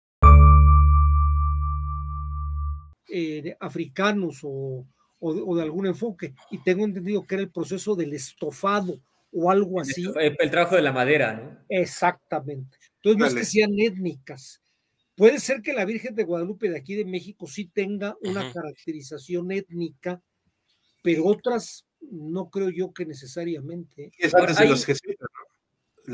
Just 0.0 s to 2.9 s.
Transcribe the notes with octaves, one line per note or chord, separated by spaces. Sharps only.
D2 D6